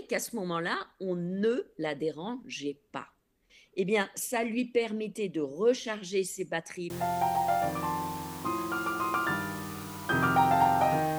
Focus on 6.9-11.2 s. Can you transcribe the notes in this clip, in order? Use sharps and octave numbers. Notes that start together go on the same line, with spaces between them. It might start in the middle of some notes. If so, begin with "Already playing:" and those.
Already playing: F2 C3 F3
F5 A5
G5 A#5
G5 A#5
D5 F5
F2 D#3 D5
D6
A5 C6
A2 F3 C6 D#6
D6 F6
D6 F6
C6 D#6
D6 F6
G2 D#3 F6 A6
F2 C3 D#3 D#6 G6
D6 F6
G5 A#5
F5 A5
G5 A#5
D#5 G5
D#3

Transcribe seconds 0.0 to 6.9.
qu'à ce moment-là, on ne la dérangeait pas. Eh bien, ça lui permettait de recharger ses batteries